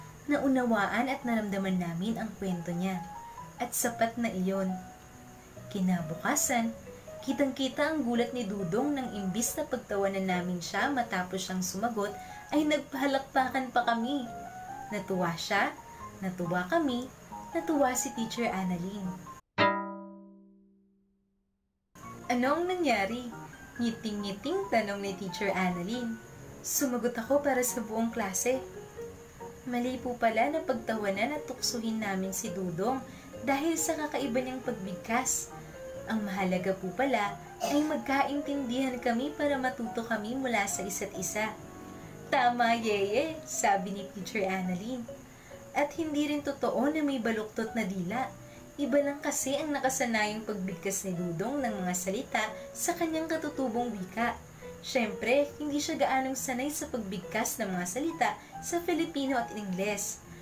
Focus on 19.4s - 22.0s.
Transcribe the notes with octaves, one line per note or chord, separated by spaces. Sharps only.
G3 E4 D#5 F5